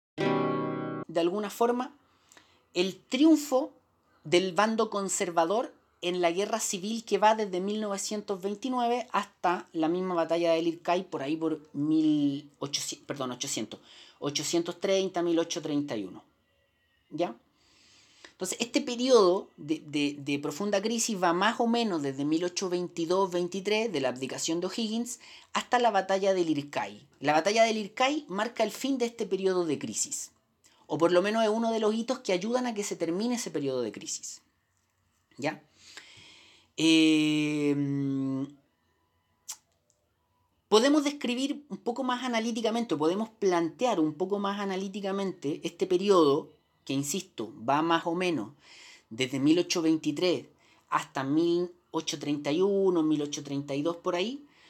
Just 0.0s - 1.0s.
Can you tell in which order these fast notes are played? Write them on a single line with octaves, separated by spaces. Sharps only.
D#3 G3 B2 C#4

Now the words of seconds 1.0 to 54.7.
de alguna forma el triunfo del bando conservador en la guerra civil que va desde 1929 hasta la misma batalla de Irkai por ahí por 1800, perdón, 800, 830, 1831. ¿Ya? Entonces, este periodo de, profunda crisis va más o menos desde 1822-23, de la abdicación de O'Higgins, hasta la batalla del Irkai. La batalla del Irkai marca el fin de este periodo de crisis, o por lo menos es uno de los hitos que ayudan a que se termine ese periodo de crisis. ¿Ya? Em, podemos describir un poco más analíticamente, podemos plantear un poco más analíticamente este periodo que insisto, va más o menos desde 1823 hasta 1831, 1832 por ahí,